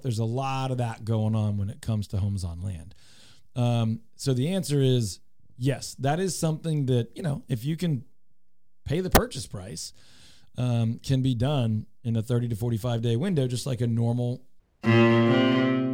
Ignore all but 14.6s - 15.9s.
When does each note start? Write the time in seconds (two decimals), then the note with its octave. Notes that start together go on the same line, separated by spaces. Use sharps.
14.85 A#2
15.27 C3